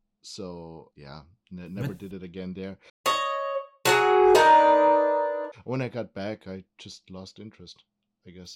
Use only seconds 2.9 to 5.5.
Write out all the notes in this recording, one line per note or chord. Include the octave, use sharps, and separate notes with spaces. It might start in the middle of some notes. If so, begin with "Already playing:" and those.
C#5 D#5
F#3 F#4 G#4
D4 D#4 A#4 B4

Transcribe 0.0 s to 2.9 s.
So yeah, ne- never did it again there.